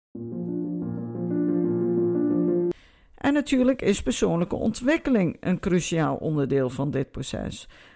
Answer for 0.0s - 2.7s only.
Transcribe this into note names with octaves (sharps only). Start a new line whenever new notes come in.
A#2
F3
D4
F3
A#2
A#2
F3
D4
F3
A#2
F3
A#2
D4
F3
F3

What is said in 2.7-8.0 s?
En natuurlijk is persoonlijke ontwikkeling een cruciaal onderdeel van dit proces.